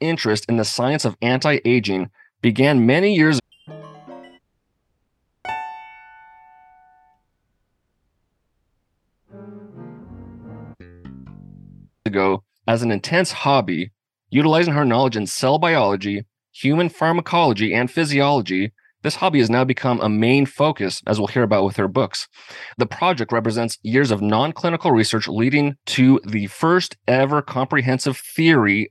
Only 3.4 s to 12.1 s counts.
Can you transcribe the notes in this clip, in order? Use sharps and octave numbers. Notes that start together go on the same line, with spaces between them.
F7 G7
D#3 G3 D#4 E4 A4 D#5
D5 C6 C#6
F#5
C4 F4 C#5 D5 F5 A#5
B6 F#7
F#5 A5
A2 G3 G#3
C3 D#3 F3 G#3 A#3
F#1 B1 F#2 B2 A#3
A1 D2 A2 D#3 E3 A#3
F2
C2
F#1